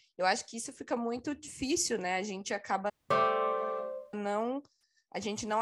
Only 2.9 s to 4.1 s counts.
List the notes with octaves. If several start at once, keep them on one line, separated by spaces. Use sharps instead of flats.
G3 A3 C5 D5 D6